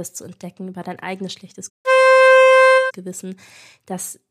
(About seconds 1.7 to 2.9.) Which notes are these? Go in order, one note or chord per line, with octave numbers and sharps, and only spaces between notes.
C5